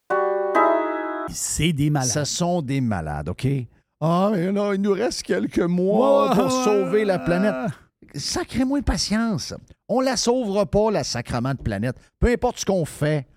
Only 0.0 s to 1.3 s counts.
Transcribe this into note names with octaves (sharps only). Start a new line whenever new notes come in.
G3 F#4
D#4 E4 G#4 E5